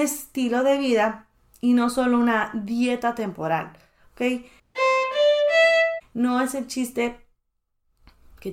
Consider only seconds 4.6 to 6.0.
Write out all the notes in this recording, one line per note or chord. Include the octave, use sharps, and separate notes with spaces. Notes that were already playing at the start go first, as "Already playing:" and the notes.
C5
D5
E5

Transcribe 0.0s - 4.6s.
estilo de vida y no solo una dieta temporal, ¿ok?